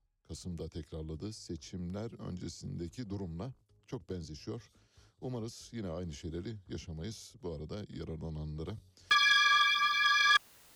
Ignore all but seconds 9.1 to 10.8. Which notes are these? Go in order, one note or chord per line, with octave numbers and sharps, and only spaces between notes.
D6 G#6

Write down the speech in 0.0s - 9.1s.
Kasım'da tekrarladı. Seçimler öncesindeki durumla çok benzeşiyor. Umarız yine aynı şeyleri yaşamayız. Bu arada yaralananlara